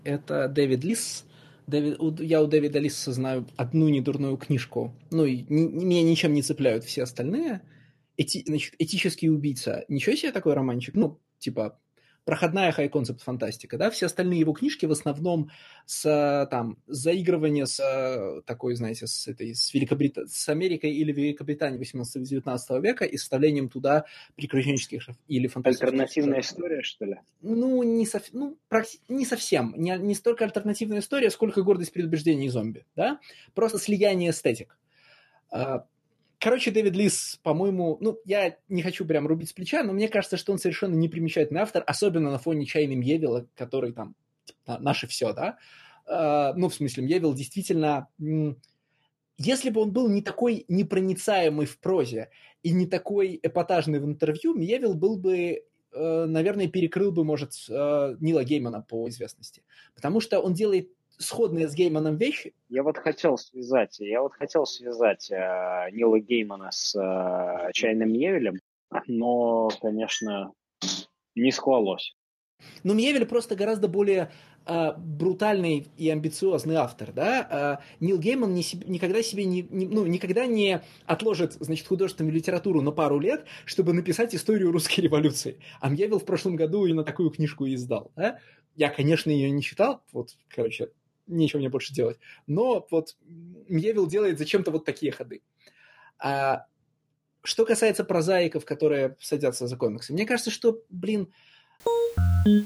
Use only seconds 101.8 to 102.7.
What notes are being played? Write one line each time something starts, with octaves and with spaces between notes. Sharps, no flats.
A#4
F2
G#3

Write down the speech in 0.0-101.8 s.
Это Дэвид Лис, Дэвид, я у Дэвида Лисса знаю одну недурную книжку. Ну, и не, меня ничем не цепляют все остальные. Эти, значит, «Этический убийца». Ничего себе такой романчик. Ну, типа, проходная хай-концепт фантастика, да, все остальные его книжки в основном с, там, заигрывание с такой, знаете, с этой, с, Великобрит... с Америкой или Великобританией 18-19 века и вставлением туда приключенческих или фантастических... Альтернативная история, что ли? Ну, не, сов... ну, практи... не совсем. Не, не столько альтернативная история, сколько гордость, предубеждение и зомби, да, просто слияние эстетик. А, Короче, Дэвид Лис, по-моему, ну, я не хочу прям рубить с плеча, но мне кажется, что он совершенно непримечательный автор, особенно на фоне Чайны Мьевила, который там типа, наше все, да? Uh, ну, в смысле, Мьевил действительно... Если бы он был не такой непроницаемый в прозе и не такой эпатажный в интервью, Мьевил был бы э, наверное, перекрыл бы, может, э, Нила Геймана по известности. Потому что он делает сходные с Гейманом вещи. Я вот хотел связать, я вот хотел связать э, Нила Геймана с э, Чайным Евелем, но, конечно, не склалось. Но Мьевель просто гораздо более э, брутальный и амбициозный автор, да. Э, Нил Гейман не, никогда себе не, не, ну, никогда не отложит, значит, художественную литературу на пару лет, чтобы написать историю русской революции. А Мьевел в прошлом году и на такую книжку издал, да. Я, конечно, ее не читал, вот, короче, нечего мне больше делать. Но вот Мьевил делает зачем-то вот такие ходы. А что касается прозаиков, которые садятся за комиксы, мне кажется, что, блин,